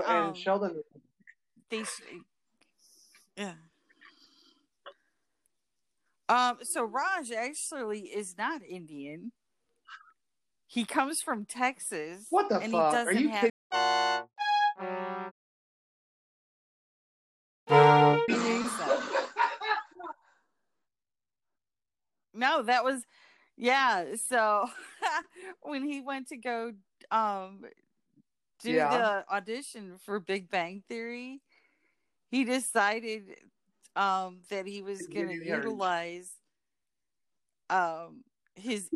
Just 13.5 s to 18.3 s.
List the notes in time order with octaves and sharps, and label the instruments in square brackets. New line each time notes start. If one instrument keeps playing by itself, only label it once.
[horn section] A#2 F#4 F#5 A5 C6
G#5
F#3 G3
[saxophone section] D3 [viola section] A#4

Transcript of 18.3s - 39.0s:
kidding me? no that was yeah so when he went to go um do Yeah. the audition for big bang theory he decided um that he was going to utilize um his